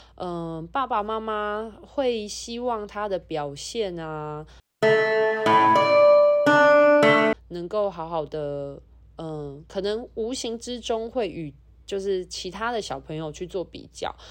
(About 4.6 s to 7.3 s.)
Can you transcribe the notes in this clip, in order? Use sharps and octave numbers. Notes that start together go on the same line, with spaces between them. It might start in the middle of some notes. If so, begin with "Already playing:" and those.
A3
A2
D5
D4
A3